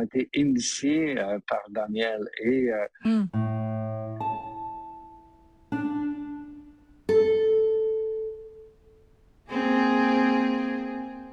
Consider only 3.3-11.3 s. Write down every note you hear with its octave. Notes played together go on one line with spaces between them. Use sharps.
A2
A5
D4
A4
A#3 C4 G#4